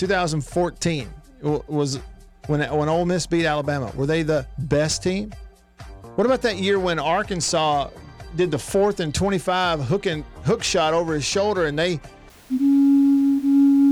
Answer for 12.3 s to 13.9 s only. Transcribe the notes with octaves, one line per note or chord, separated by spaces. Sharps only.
C4
C#4
C#4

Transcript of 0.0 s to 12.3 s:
2014 was when when Ole Miss beat Alabama. Were they the best team? What about that year when Arkansas did the fourth and 25 hook and hook shot over his shoulder and they